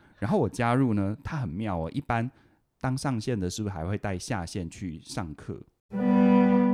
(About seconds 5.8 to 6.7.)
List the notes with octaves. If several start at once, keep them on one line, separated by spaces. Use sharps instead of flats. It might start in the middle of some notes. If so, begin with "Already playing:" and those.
G3 B3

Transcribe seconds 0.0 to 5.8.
然后我加入呢，他很妙哦，一般当上线的是不是还会带下线去上课？